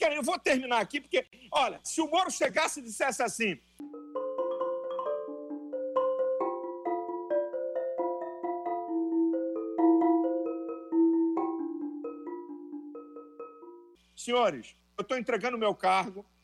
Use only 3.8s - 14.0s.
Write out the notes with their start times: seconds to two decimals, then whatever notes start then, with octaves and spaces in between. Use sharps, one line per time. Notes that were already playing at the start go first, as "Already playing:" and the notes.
Already playing: D4
3.94 A#4
4.15 A4 C5 C6
4.38 F4 C5 C6
4.51 D6
4.60 F4 C5 C6
4.84 C5
4.91 D6
4.99 C6
5.06 A4 D5 D6
5.28 D4
5.50 D4
5.73 C5
5.96 C5 C6
6.19 C5
6.40 F4 G4 G5
6.63 F4
6.85 F4 A4 F5
7.08 F4
7.30 F4 D5
7.53 C5
7.76 C5 E5
7.98 F4 C5 F5
8.21 F4 E5
8.43 F4 F5
8.66 F4 A4 F5
8.88 E4
9.12 E4
9.33 C5
9.56 A4
9.78 E4 F4 F5
10.01 E4 F4 F5
10.24 C5
10.46 A#4
10.69 A#4
10.92 E4
11.13 E4
11.37 F4 G4 G5
11.59 D4
11.81 D4
12.04 A#4
12.27 F4
12.49 D4
12.72 D4
12.95 A#4
13.16 A#4
13.39 A#4
13.62 F4